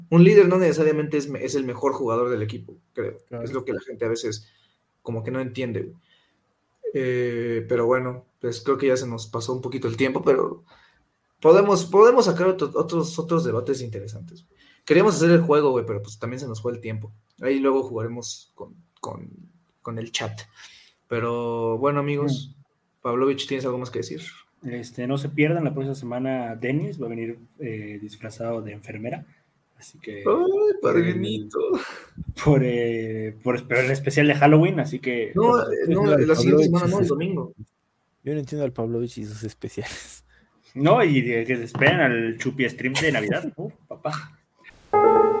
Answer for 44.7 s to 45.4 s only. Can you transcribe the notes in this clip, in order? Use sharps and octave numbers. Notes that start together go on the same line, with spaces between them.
G#4
A4
G#4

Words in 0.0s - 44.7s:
Un líder no necesariamente es, es el mejor jugador del equipo, creo. Claro. Es lo que la gente a veces como que no entiende, güey. Eh, pero bueno, pues creo que ya se nos pasó un poquito el tiempo, pero podemos, podemos sacar otro- otros, otros debates interesantes. Queríamos hacer el juego, güey, pero pues también se nos fue el tiempo. Ahí luego jugaremos con, con, con el chat. Pero bueno, amigos, Pavlovich, ¿tienes algo más que decir? Este, no se pierdan, la próxima semana Dennis va a venir eh, disfrazado de enfermera. Así que ¡Ay, padrinito! por, eh, por pero el especial de Halloween, así que No, eh, no, la siguiente semana no, el domingo. Yo no entiendo al Pavlovich y sus especiales. no, y que se esperen al Chupi Stream de Navidad, uh, papá.